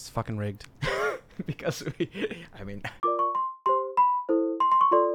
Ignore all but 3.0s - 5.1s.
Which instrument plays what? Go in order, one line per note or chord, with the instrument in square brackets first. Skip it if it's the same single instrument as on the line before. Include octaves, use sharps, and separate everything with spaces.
[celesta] F4 A#4 D5 D6
C#6
C6
G4 C5 C6
B5
E4 A4 C5
C6
C6
C#6
F4 A4 D5 C6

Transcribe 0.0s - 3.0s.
It's fucking rigged. because we. I mean,